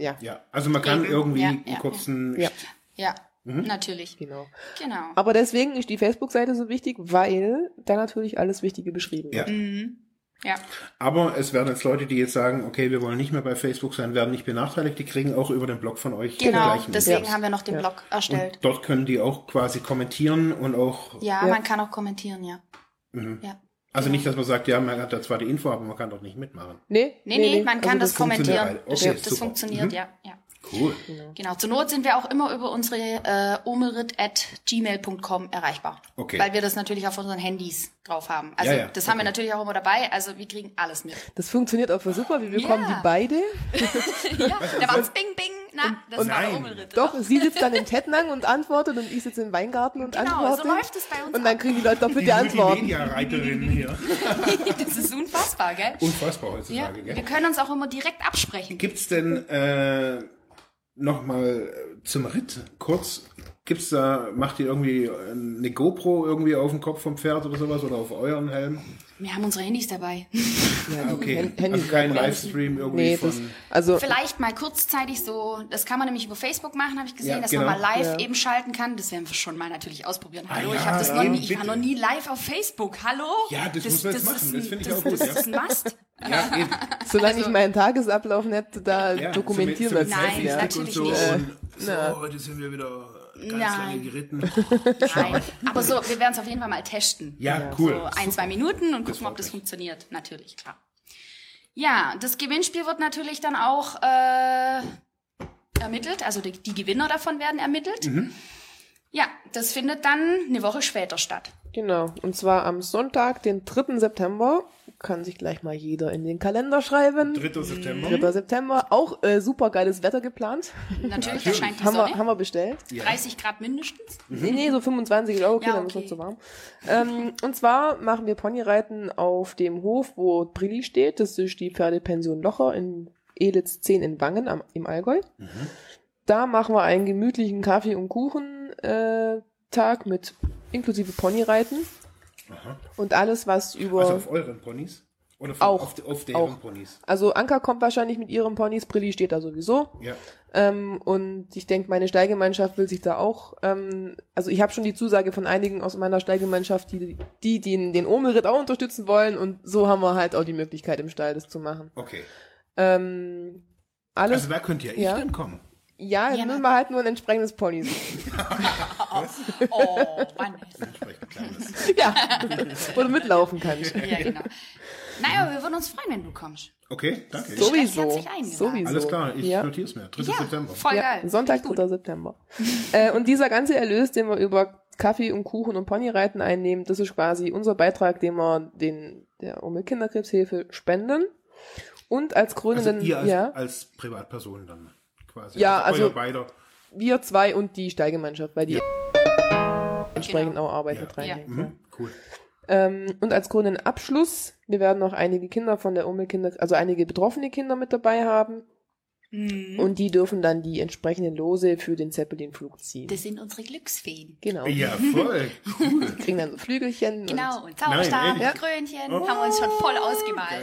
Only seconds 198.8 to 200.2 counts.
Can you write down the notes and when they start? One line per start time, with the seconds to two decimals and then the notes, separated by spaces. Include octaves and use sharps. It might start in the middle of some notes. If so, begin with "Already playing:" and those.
Already playing: C#5
199.15 D5
199.26 D#5
199.38 D#5
199.51 A2 E3 G#3